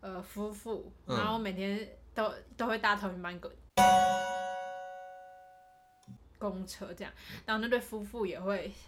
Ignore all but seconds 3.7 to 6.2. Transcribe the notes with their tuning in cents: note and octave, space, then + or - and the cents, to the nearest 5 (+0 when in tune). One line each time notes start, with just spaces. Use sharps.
C#5 +0 F#5 +0 B5 -40